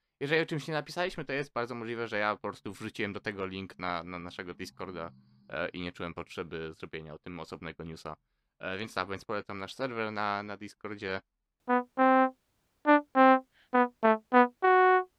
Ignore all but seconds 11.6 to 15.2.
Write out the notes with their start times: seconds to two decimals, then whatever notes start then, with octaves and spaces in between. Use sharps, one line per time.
11.69 B3
11.98 C4
12.87 D4
13.16 C4
13.74 B3
14.03 A3
14.33 B3
14.63 F#4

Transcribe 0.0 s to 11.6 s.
Jeżeli o czymś nie napisaliśmy, to jest bardzo możliwe, że ja po prostu wrzuciłem do tego link na, na naszego Discorda e, i nie czułem potrzeby zrobienia o tym osobnego newsa. E, więc tak, więc polecam nasz serwer na, na Discordzie.